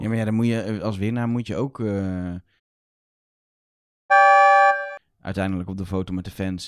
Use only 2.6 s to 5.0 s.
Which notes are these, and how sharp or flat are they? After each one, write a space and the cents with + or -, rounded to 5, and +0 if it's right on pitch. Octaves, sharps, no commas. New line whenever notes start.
D5 -35 G5 +15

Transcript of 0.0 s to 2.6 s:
Ja, maar ja, dan moet je eh, als winnaar moet je ook eh,